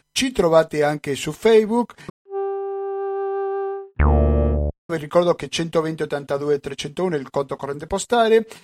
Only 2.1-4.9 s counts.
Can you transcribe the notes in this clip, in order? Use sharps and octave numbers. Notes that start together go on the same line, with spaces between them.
G4
D2 A#2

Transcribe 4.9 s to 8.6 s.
Vi ricordo che 120 82 301 è il conto corrente postale